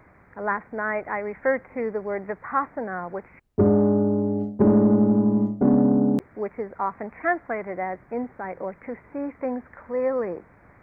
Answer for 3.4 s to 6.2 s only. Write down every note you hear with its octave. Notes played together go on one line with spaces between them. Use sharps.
G#2 G#3 D4
A2 G#3 D4
C#3 G#3 B3 D4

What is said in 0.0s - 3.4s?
Last night I referred to the word vipassana, which,